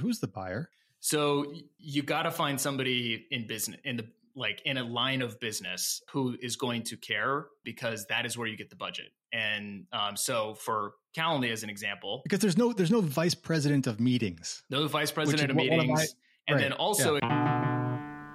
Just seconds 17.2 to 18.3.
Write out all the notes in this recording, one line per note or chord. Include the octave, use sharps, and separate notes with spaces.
A#2
B2 D3
D3
D3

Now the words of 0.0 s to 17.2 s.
Who's the buyer? So you got to find somebody in business in the like in a line of business who is going to care because that is where you get the budget. And um, so for Calendly as an example, because there's no there's no vice president of meetings, no vice president of meetings, my, and right, then also yeah.